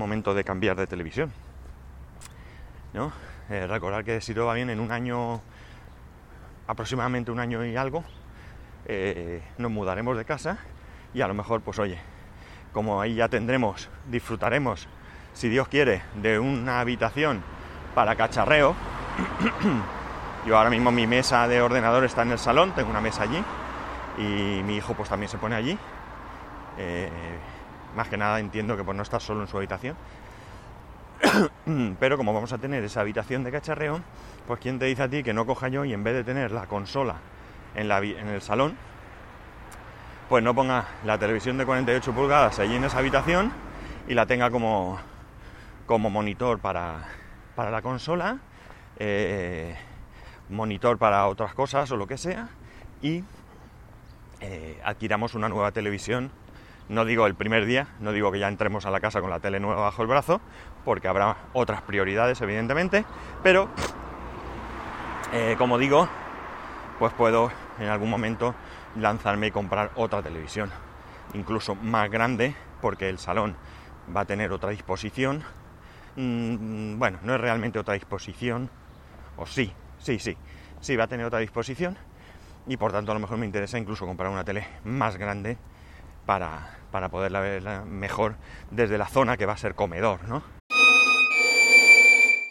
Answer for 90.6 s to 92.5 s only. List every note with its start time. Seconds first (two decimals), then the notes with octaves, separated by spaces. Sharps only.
90.73 D#6
91.35 D7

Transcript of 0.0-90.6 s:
momento de cambiar de televisión. ¿no? Eh, recordar que si todo va bien en un año, aproximadamente un año y algo, eh, nos mudaremos de casa y a lo mejor, pues oye, como ahí ya tendremos, disfrutaremos, si Dios quiere, de una habitación para cacharreo. Yo ahora mismo mi mesa de ordenador está en el salón, tengo una mesa allí y mi hijo pues también se pone allí. Eh, más que nada entiendo que pues no está solo en su habitación. Pero como vamos a tener esa habitación de cacharreo, pues quién te dice a ti que no coja yo y en vez de tener la consola en, la, en el salón, pues no ponga la televisión de 48 pulgadas allí en esa habitación y la tenga como, como monitor para, para la consola, eh, monitor para otras cosas o lo que sea, y eh, adquiramos una nueva televisión. No digo el primer día, no digo que ya entremos a la casa con la tele nueva bajo el brazo, porque habrá otras prioridades, evidentemente, pero eh, como digo, pues puedo en algún momento lanzarme y comprar otra televisión, incluso más grande, porque el salón va a tener otra disposición. Mm, bueno, no es realmente otra disposición, o sí, sí, sí, sí va a tener otra disposición, y por tanto a lo mejor me interesa incluso comprar una tele más grande para, para poderla ver mejor desde la zona que va a ser comedor, ¿no?